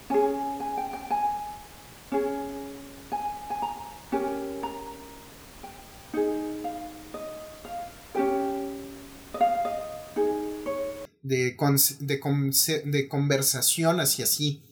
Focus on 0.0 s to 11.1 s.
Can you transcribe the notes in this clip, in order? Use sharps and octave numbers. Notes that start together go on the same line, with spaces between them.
C#4 G#4 G#5
G#5
G5
G5
G#5
C#4 G#4
G#5
G#5
A#5
C#4 G4 A#4 G#5
A#5
G5
D#4 G#4
F5
D#5
F5
C#4 G4 A#4 G5
D#5
F5
D#5
D#4 G#4
C#5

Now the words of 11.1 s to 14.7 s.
de, de, conversación hacia sí.